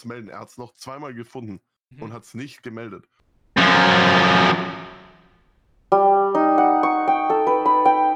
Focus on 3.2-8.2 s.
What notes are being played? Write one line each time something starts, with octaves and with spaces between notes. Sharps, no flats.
F#2 F3
G3
D#4
F#5
C#6
G5
A4
B4
B5
G5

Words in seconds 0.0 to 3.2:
melden. Er hat es noch zweimal gefunden Mhm. und hat es nicht gemeldet.